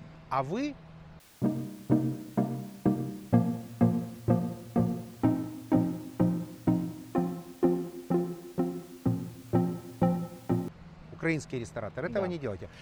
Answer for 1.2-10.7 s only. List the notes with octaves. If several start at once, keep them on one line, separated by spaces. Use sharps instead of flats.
C3 G3 A#3 D#4
C3 G3 A#3 D#4
C3 G3 A#3 D#4
C3 G3 A#3 D#4
A#2 F3 A#3
A#2 F3 A#3
A#2 F3 A#3
A#2 F3 A#3
A#2 F3 C4 D#4
A#2 F3 C4 D#4
A#2 F3 C4 D#4
A#2 F3 C4 D#4
F3 C4 F4
F3 C4 F4
F3 C4 F4
F3 C4 F4
A#2 F3 C4
A#2 F3 C4
A#2 F3 C4
A#2 F3 C4